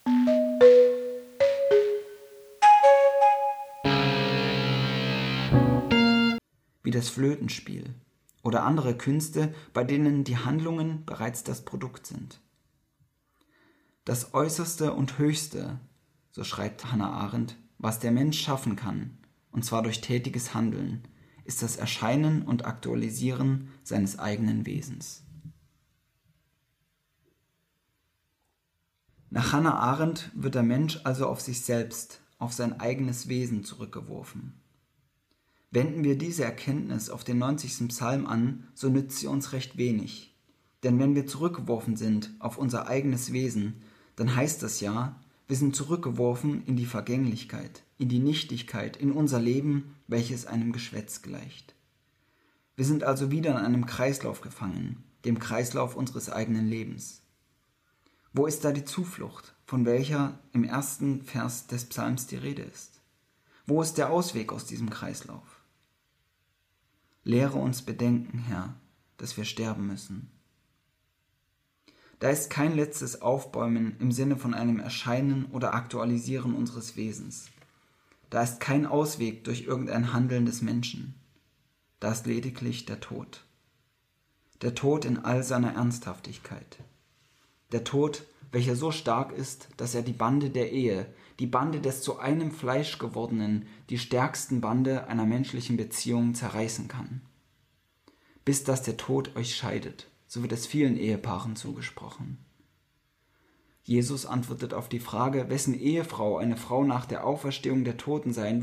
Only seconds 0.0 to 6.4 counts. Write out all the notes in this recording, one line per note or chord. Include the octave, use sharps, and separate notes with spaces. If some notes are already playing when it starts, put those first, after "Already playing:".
B3
D#5
B4
C#5
G#4
G#5
C#5
G#5
C2 C#3
D2 B2 C#4
A#3 F5